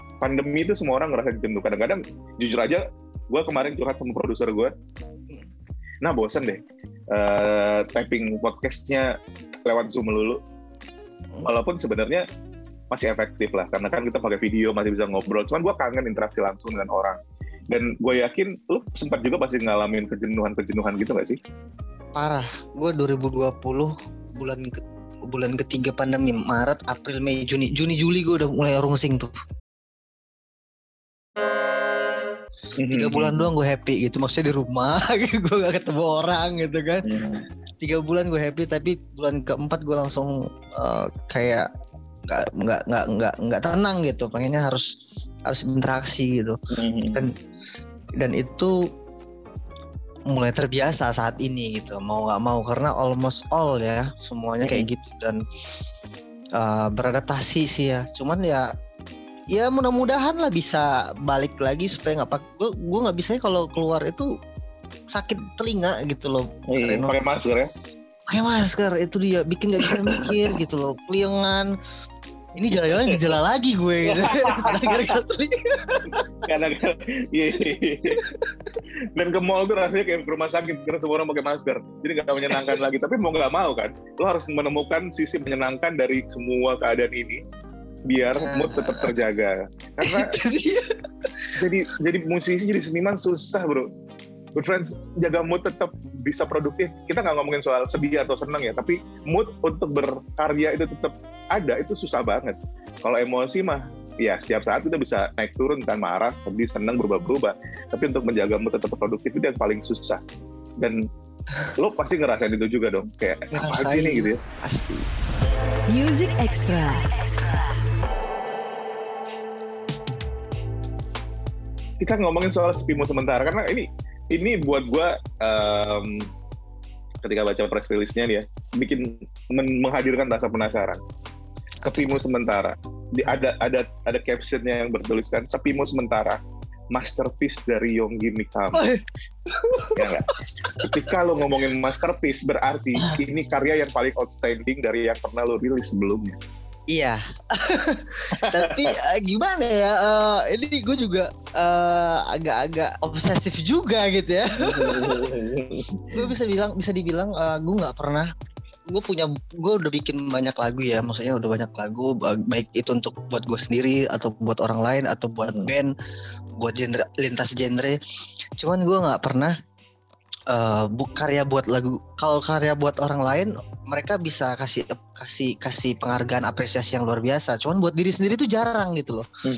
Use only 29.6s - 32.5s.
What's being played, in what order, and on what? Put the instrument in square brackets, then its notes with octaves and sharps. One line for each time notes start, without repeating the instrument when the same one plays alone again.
[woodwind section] C#3 A3 C5 [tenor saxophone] G#3